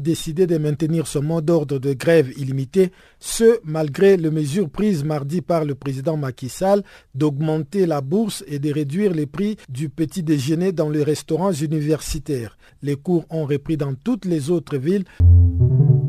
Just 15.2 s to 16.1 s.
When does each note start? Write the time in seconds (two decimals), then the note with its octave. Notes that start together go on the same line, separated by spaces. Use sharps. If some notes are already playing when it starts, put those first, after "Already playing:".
Already playing: F2
15.59 B2
15.69 C3
15.79 D3
15.88 B2